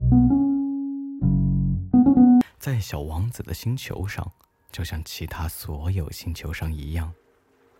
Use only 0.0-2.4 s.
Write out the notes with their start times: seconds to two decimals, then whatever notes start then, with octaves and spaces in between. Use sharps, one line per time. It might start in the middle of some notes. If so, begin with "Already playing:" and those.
Already playing: B1 B2
0.12 B3
0.30 C#4
1.21 F#1 F#2 C#3
1.94 B3
2.06 C#4
2.17 B3